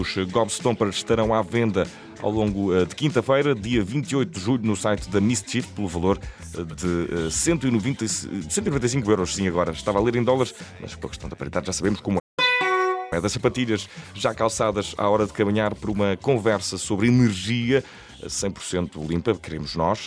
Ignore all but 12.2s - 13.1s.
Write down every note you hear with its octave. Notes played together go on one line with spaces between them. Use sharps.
B4
F#4